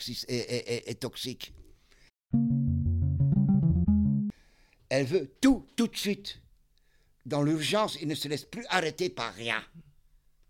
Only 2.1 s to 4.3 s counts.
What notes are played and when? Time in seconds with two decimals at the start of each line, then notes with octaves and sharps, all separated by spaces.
2.33 C#3 A#3
2.50 C#3
2.67 F2
2.86 F2
3.02 C#3
3.20 C#3
3.32 F3
3.36 C#3 G3
3.48 G3
3.54 C#3
3.63 E3
3.70 E2
3.75 F3
3.87 E2 G#3
4.05 C#3